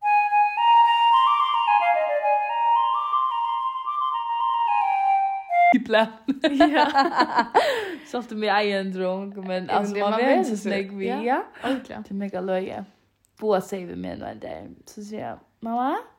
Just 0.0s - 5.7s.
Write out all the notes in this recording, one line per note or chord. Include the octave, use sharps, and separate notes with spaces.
G#5
G#5
A#5
A#5
C6
D6
C6
A#5
G#5
F5
D#5
D5
G#5
A#5
C6
D6
C6
A#5
C6
C6
C6
D6
C6
A#5
A#5
C6
A#5
G#5
G5
F5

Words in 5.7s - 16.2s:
i plan. Ja. Så att med egen drunk men alltså man vet så snägg vi. Ja. Okej. Det mega löje. Bo vi med någon dag. Så säger jag, mamma,